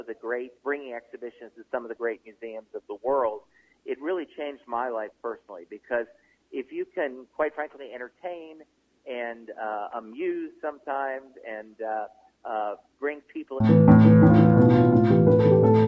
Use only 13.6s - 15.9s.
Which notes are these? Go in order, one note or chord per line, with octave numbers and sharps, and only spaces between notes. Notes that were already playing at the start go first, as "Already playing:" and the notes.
Already playing: A2
E3
A2
E3
A2 E4
F4
E3 E4
F4
E4
B2 F4
E4
F4
E4
A2 F4
E3 G4
A2 B4
A4
E3
G4
A2 A4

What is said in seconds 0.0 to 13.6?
of the great, bringing exhibitions to some of the great museums of the world, it really changed my life personally because if you can, quite frankly, entertain and uh, amuse sometimes and uh, uh, bring people